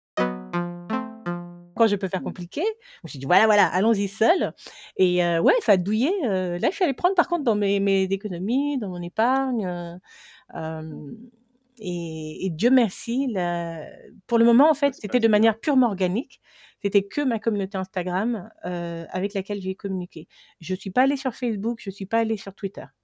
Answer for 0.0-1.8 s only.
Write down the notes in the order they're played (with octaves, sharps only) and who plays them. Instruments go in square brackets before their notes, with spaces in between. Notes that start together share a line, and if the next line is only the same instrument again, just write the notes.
[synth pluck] F#3 B3 D#5
F3
A3 C4
F3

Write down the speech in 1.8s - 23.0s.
quand je peux faire Mmh. compliqué? Je me suis dit: «Voilà, voilà, allons-y seul» et heu, ouais, ça a douillé, heu, là, je suis allée prendre par contre dans mes mes économies, dans mon épargne, Mmh. hem et et Dieu merci, pour le moment, en fait, c'était de manière purement organique. C'était que ma communauté Instagram, heu, avec laquelle j'ai communiqué. Je suis pas allée sur Facebook, je suis pas allée sur Twitter,